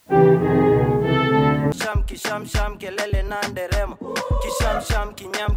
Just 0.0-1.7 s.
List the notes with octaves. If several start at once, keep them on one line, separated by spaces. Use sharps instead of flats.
D#2 C#3 E3 G4
F2 C3 D#3 G#4
C#2 B2
C#2 C3 E3 A4
D2 D3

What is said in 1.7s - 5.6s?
sham kishamsham kelele na nderemo. Kishamsham kinyam